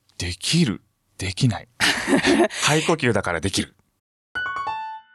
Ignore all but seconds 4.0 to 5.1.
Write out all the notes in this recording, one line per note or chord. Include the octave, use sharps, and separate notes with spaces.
F#6
C#6
C#6
A5